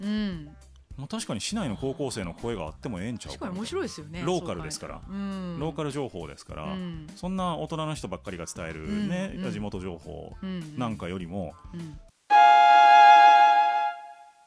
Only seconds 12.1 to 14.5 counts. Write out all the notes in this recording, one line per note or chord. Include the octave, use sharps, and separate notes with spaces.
F5 G#5